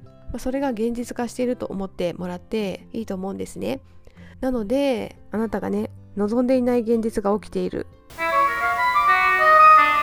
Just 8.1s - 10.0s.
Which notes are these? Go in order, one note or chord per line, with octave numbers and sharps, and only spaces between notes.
E4
C#5
A#4
F5
B5
D6
F#4
D#5
D#6
D4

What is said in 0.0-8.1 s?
まそれが現実化していると思ってもらっていいと思うんですね。なのであなたがね望んでいない現実が起きている